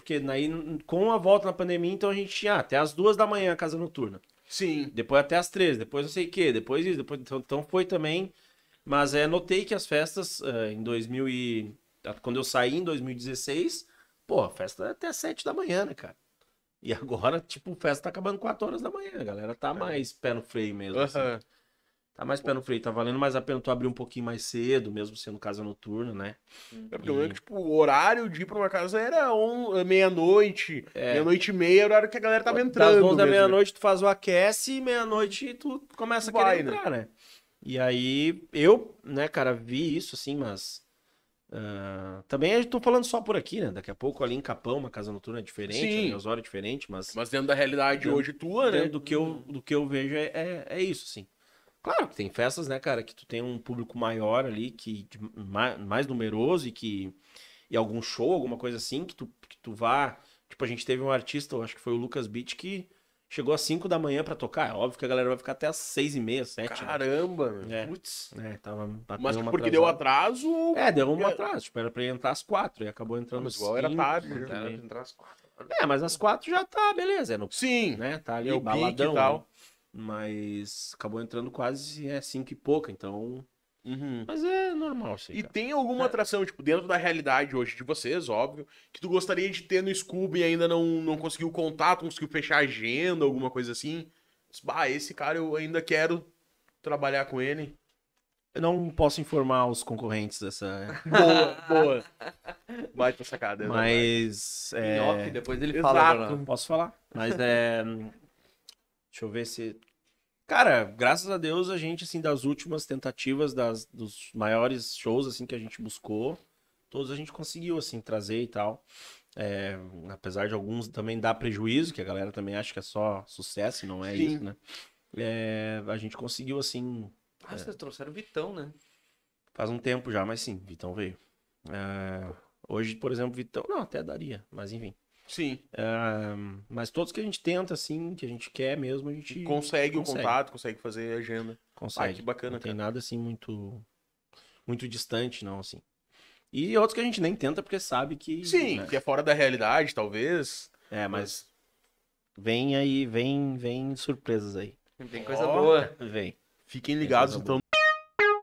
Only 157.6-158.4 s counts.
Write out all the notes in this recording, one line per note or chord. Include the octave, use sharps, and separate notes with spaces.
D#5
G#4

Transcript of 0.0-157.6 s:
porque aí com a volta na pandemia, então a gente tinha ah, até as duas da manhã a casa noturna. Sim. Depois até as três, depois não sei o quê, depois isso, depois. Então, então foi também. Mas é, notei que as festas eh, em 2000 e... Quando eu saí em 2016, pô, a festa é até as sete da manhã, né, cara? E agora, tipo, festa tá acabando 4 horas da manhã, a galera tá mais pé no freio mesmo. assim. Aham. Tá mais pé no freio, tá valendo mais a pena tu abrir um pouquinho mais cedo, mesmo sendo casa noturna, né? É porque eu lembro que, tipo, o horário de ir pra uma casa era on- meia-noite, meia-noite e meia, era o horário que a galera tava entrando. Das 11 da né? meia-noite tu faz o aquece e meia-noite tu começa a querer Vai, né? entrar, né? E aí eu, né, cara, vi isso assim, mas. Ah, também tô falando só por aqui, né? Daqui a pouco ali em Capão, uma casa noturna é diferente, Sim. a Osório é diferente, mas. Mas dentro da realidade Dentro- hoje tua, né? do que eu, do que eu vejo é, é, é isso, assim. Claro que tem festas, né, cara, que tu tem um público maior ali, que mais, mais numeroso e que. E algum show, alguma coisa assim, que tu, que tu vá. Tipo, a gente teve um artista, eu acho que foi o Lucas Beat, que chegou às 5 da manhã pra tocar. É óbvio que a galera vai ficar até às 6 e meia, 7. né? Caramba, meu. É. Putz. É, tava Mas porque deu atrasada. atraso ou... É, deu um É. atraso. Tipo, era pra entrar às 4 e acabou entrando Mas às igual era tarde, né? né? Era pra entrar às quatro. É, mas às 4 já tá, beleza. É no Sim. né? Tá ali É o baladão. e tal. né? Mas acabou entrando quase é cinco e pouca, então. Uhum. Mas é normal aí, E cara. tem alguma atração, tipo, dentro da realidade hoje de vocês, óbvio, que tu gostaria de ter no Scooby e ainda não, não conseguiu contato, não conseguiu fechar agenda, alguma coisa assim? Bah, esse cara eu ainda quero trabalhar com ele. Eu não posso informar os concorrentes dessa. Boa, boa. Baita sacada. é Mas. Em É... off, depois ele Exato. fala. Bruno. Posso falar? Mas é. Deixa eu ver se. Cara, graças a Deus a gente, assim, das últimas tentativas das, dos maiores shows, assim, que a gente buscou, todos a gente conseguiu, assim, trazer e tal. É, apesar de alguns também dar prejuízo, que a galera também acha que é só sucesso e não é Sim. isso, né? É, a gente conseguiu, assim, Ah, vocês trouxeram o Vitão, né? faz um tempo já, mas sim, Vitão veio. É, hoje, por exemplo, Vitão, não, até daria, mas enfim. Sim. É, mas todos que a gente tenta, assim, que a gente quer mesmo, a gente Consegue, consegue. o contato, consegue fazer agenda. consegue. Ah, que bacana, Não tem cara. nada assim muito muito distante, não, assim. E outros que a gente nem tenta porque sabe que. Sim, né? que é fora da realidade, talvez. É, mas vem aí, vem, vem surpresas aí. Tem coisa Ó. boa. Vem. Fiquem ligados, então,